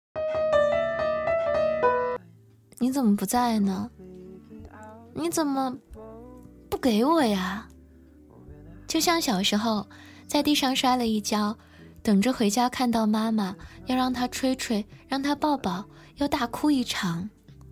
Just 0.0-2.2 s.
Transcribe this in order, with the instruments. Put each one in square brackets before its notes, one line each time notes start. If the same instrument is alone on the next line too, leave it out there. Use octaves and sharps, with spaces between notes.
[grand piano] D#5
D#5
D5
E5
D#5
E5
D5
D#5
B4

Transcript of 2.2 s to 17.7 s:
你怎么不在呢？你怎么不给我呀？就像小时候在地上摔了一跤，等着回家看到妈妈，要让她吹吹，让她抱抱，要大哭一场。